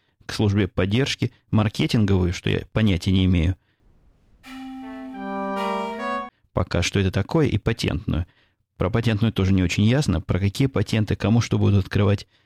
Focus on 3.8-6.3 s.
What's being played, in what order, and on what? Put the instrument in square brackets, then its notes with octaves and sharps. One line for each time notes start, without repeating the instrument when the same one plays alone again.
[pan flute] C4
[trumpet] A3
[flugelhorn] G3 [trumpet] G5
[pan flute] A3 [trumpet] A#4
[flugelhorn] B3 [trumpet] C#5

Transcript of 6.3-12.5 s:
пока, что это такое, и патентную. Про патентную тоже не очень ясно. Про какие патенты, кому что будут открывать,